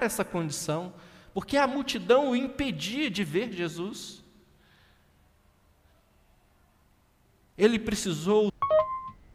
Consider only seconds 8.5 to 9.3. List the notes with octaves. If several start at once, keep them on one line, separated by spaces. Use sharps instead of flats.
C#6
D#5
C6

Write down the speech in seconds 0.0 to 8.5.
essa condição, porque a multidão o impedia de ver Jesus. Ele precisou